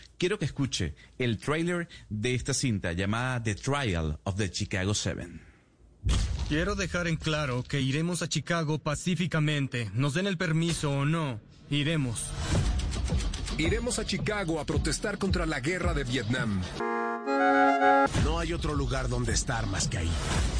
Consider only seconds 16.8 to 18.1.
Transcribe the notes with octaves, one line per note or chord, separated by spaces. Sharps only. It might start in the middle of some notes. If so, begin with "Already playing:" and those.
Already playing: A#3 F4 G#4
C#4 G#4 G#5
F#5
F#5
F5
C#4 G#4 F#5